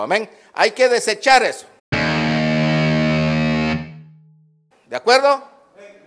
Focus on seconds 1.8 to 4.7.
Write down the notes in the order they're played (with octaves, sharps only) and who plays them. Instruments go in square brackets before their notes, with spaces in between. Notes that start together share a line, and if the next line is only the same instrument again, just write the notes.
[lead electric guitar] D#2 [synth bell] D#3